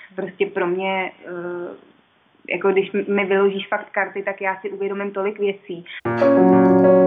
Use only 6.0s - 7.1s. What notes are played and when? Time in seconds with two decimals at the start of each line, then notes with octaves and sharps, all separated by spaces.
6.05 A#2
6.21 C#4
6.37 F#3
6.52 A#2
6.69 A#2
6.84 C#4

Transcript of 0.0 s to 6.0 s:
prostě pro mě uh, jako když mi vyložíš fakt karty, tak já si uvědomím tolik věcí.